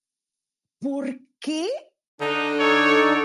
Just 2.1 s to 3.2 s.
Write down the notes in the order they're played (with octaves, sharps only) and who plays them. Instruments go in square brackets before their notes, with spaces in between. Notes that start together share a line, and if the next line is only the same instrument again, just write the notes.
[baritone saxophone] D3 [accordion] D4 [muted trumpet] D#4
[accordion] D#4 A4 D5 [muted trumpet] C#5